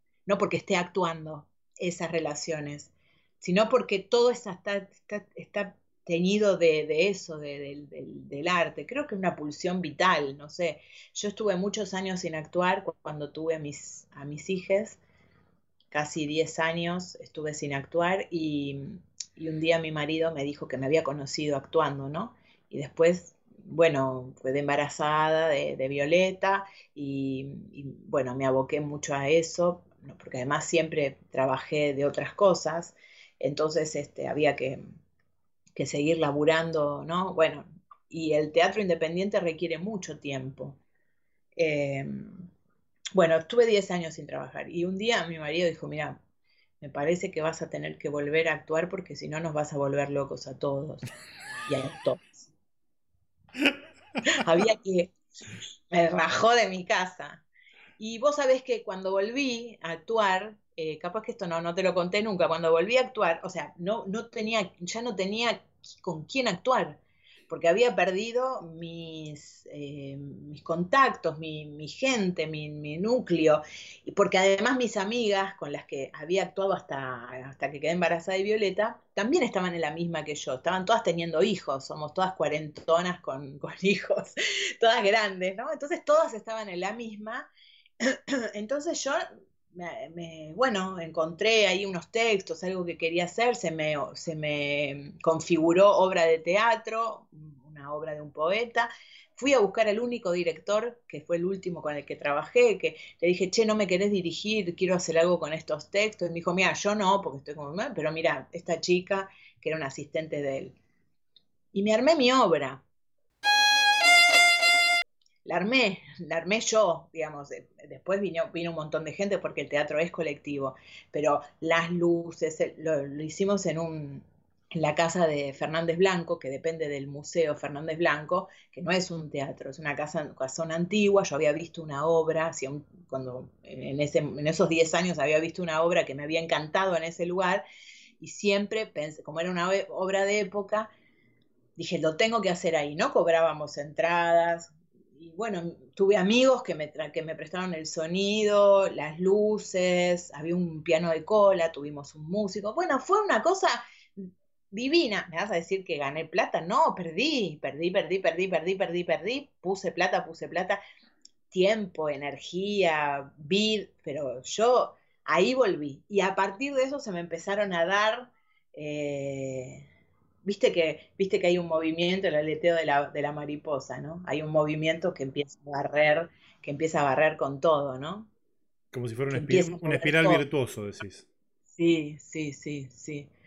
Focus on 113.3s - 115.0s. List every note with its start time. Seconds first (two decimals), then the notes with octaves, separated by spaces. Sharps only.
113.45 G#5
114.03 F5
114.32 F5
114.62 F5